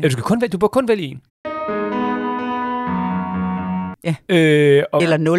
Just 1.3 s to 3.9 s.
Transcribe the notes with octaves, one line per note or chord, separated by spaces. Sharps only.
D#4
G#3
B3
B3
B3
B3
F#2
F#2
F#2
F#2